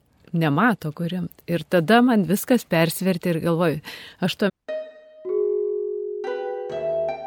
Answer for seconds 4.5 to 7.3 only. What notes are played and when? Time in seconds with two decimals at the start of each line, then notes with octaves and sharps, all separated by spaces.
4.68 D#5
5.25 F#4 G#4
6.24 G4 B4
6.69 D#2 E5
7.08 G5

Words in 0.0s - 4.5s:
nemato kuriam. Ir tada man viskas persverti ir galvoju, aš tuo